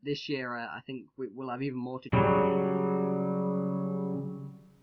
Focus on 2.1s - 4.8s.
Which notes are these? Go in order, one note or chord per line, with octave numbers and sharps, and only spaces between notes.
C#3 F#3 G3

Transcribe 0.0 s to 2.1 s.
this year uh, I think we, we'll have even more to